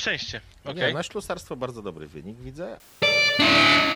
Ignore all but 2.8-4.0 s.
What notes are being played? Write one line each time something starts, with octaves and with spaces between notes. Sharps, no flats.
D5
D4 E4